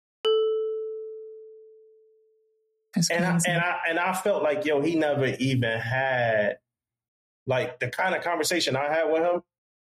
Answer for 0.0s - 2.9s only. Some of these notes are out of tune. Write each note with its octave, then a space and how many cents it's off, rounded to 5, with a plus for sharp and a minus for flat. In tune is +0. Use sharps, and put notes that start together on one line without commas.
A4 -5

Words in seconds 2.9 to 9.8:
That's and I, and I and I felt like, yo, he never even had like the kind of conversation I had with him